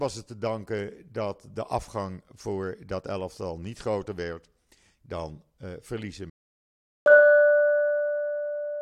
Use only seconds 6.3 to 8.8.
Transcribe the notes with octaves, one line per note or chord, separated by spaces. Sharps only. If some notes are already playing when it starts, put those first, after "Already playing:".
D5 F#6